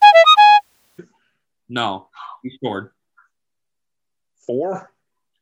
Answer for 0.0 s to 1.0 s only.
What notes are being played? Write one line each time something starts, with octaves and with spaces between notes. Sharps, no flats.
G#5
E5
D#6
G#5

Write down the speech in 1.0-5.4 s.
he? No, he scored. Four?